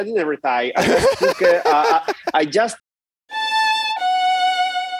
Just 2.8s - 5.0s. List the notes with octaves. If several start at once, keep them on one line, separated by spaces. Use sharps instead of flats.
A5
F#5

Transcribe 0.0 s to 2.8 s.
didn't retire. I just took, uh, uh, I just